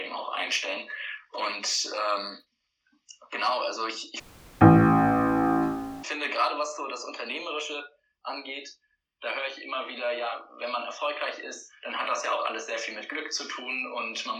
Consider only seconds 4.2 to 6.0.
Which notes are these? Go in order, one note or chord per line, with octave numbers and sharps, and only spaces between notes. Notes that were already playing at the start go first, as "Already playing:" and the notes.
A1